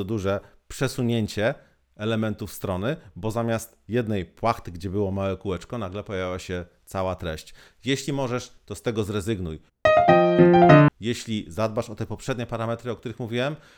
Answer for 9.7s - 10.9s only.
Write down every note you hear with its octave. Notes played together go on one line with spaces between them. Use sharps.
D#5
F5
F3 D#5 G5
F3
G5
F5
D3 D#5